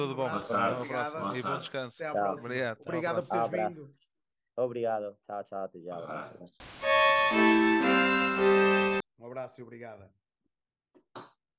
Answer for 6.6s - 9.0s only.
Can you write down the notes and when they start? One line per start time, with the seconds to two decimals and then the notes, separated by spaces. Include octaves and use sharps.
6.84 C#5 D#5 A5 C#6
7.32 A3 E4 G4 A4
7.83 G3 C4 C5 F5 E6
8.37 G3 G4 A4 C5 D#5